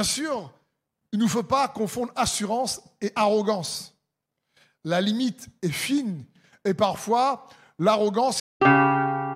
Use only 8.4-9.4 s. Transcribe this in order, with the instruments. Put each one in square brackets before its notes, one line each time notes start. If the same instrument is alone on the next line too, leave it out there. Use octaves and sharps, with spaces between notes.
[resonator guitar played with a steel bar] C#3 G4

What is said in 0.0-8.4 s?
sûr, il ne faut pas confondre assurance et arrogance. La limite est fine et parfois l'arrogance